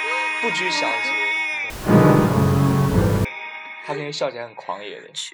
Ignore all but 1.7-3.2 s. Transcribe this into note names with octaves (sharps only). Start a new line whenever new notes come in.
B2 D3 D#3 F3 G3 G#3
F#2 A2 C#3
G#1 F2 C3 E3 G3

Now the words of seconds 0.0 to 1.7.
不拘小节，